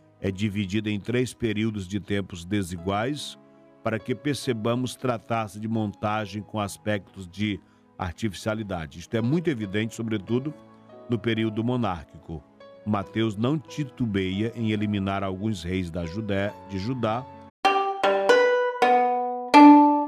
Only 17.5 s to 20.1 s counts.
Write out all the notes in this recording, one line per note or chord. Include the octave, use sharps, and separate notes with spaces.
G4
G3
B4
B3
D4